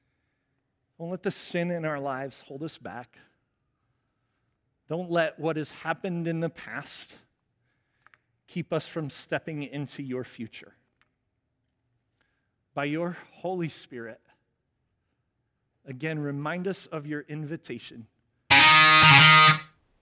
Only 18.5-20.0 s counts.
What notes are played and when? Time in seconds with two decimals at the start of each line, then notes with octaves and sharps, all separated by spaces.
18.51 C#3
18.59 D#3
19.04 D#3
19.11 C#3
19.18 D#3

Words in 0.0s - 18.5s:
don't let the sin in our lives hold us back. Don't let what has happened in the past keep us from stepping into your future. By your Holy Spirit, again, remind us of your invitation